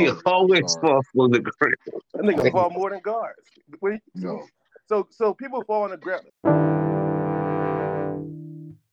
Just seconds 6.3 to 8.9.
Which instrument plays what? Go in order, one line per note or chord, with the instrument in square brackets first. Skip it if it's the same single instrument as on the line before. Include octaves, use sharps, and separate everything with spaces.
[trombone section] C2 G2 D3 [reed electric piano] D#3 D4 E4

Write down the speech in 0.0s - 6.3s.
he always Sorry. falls on the ground. that nigga fall more than guards. When No. So so people fall on the ground.